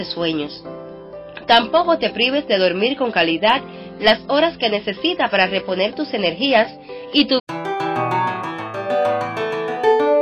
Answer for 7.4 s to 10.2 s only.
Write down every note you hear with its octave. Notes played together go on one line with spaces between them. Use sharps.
E3
G4
E3
B2
F#3
A2
E3
A2
G3
B3
A2
E3
A3
E3
B3
A4
D4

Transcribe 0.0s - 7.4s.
sueños. Tampoco te prives de dormir con calidad las horas que necesita para reponer tus energías y tu